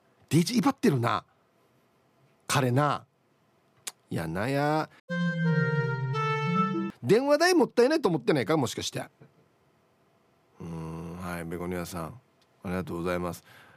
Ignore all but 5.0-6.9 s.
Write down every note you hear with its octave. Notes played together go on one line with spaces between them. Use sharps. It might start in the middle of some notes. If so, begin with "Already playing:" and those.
F3 C5
E3
E3 A#4
D3
C3
D3
C3
D3 A4
F3
G3
E4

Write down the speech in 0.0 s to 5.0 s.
DJ 威張ってるな。彼な。やなや。